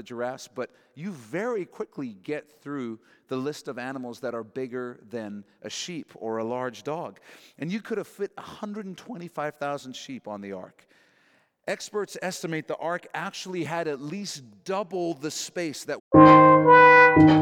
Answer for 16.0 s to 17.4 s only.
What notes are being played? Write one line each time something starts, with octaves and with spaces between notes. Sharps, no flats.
D#3 C5
B4
D#3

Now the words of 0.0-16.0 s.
giraffes, but you very quickly get through the list of animals that are bigger than a sheep or a large dog. And you could have fit 125,000 sheep on the ark. Experts estimate the ark actually had at least double the space that